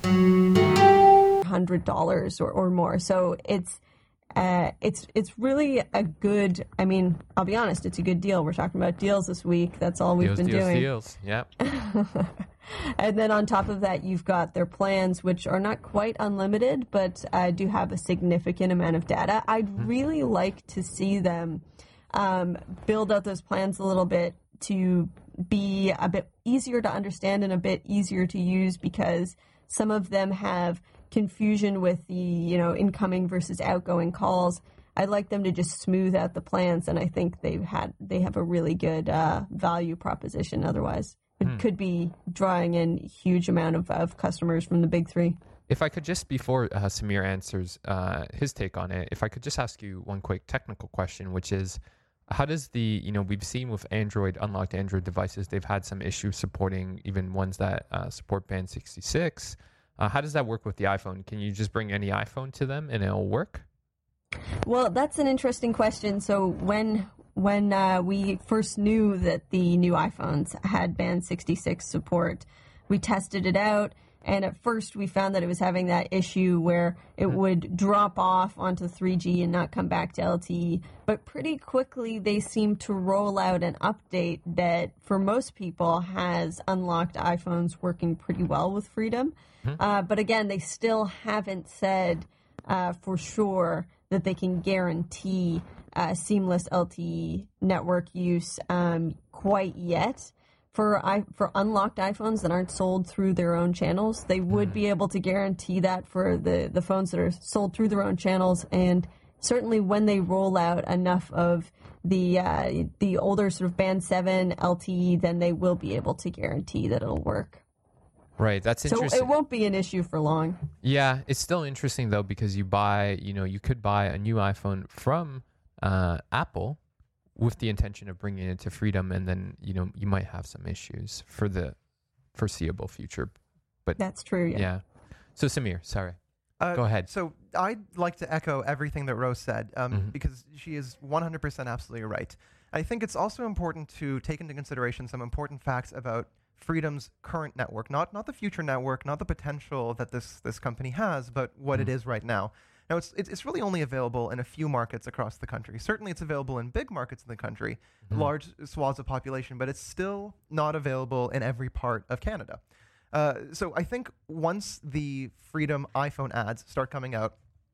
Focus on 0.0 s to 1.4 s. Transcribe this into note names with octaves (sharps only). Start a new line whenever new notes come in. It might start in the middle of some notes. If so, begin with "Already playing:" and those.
F#3
D#3 A3 F#4
G4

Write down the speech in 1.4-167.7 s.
hundred dollars or, or more. So it's uh, it's it's really a good. I mean, I'll be honest, it's a good deal. We're talking about deals this week. That's all we've Deals, been deals, doing. deals. Yep. And then on top of that, you've got their plans, which are not quite unlimited, but uh, do have a significant amount of data. I'd really like to see them um, build out those plans a little bit to be a bit easier to understand and a bit easier to use because some of them have confusion with the you know incoming versus outgoing calls. I'd like them to just smooth out the plans, and I think they've had they have a really good uh, value proposition. Otherwise, it could be drawing in huge amount of, of customers from the big three. If I could just, before uh, Sameer answers uh, his take on it, if I could just ask you one quick technical question, which is, how does the you know we've seen with Android unlocked Android devices, they've had some issues supporting even ones that uh, support Band 66. Uh, how does that work with the iPhone? Can you just bring any iPhone to them and it'll work? Well, that's an interesting question. So when when uh, we first knew that the new iPhones had Band 66 support, we tested it out. And at first, we found that it was having that issue where it mm-hmm. would drop off onto 3G and not come back to LTE. But pretty quickly, they seemed to roll out an update that, for most people, has unlocked iPhones working pretty well with Freedom. Mm-hmm. Uh, but again, they still haven't said uh, for sure that they can guarantee uh, seamless LTE network use um, quite yet. For I, for unlocked iPhones that aren't sold through their own channels, they would hmm. be able to guarantee that for the, the phones that are sold through their own channels. And certainly when they roll out enough of the uh, the older sort of band seven LTE, then they will be able to guarantee that it'll work. Right. That's interesting. So it won't be an issue for long. Yeah, it's still interesting though because you buy, you know, you could buy a new iPhone from uh, Apple with the intention of bringing it to freedom, and then you know you might have some issues for the foreseeable future. But that's true. Yeah. yeah. So Sameer, sorry. Uh, Go ahead. So I'd like to echo everything that Rose said um, mm-hmm. because she is 100% absolutely right. I think it's also important to take into consideration some important facts about Freedom's current network, not not the future network, not the potential that this this company has, but what mm-hmm. it is right now. Now it's it's really only available in a few markets across the country. Certainly, it's available in big markets in the country, mm-hmm. large swaths of population, but it's still not available in every part of Canada. Uh, so I think once the Freedom iPhone ads start coming out,